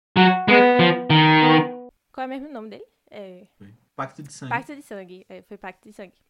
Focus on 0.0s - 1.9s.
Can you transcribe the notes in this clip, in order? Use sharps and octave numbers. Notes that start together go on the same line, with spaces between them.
F#3 F#4
G#3 B3
F3
D#3
B3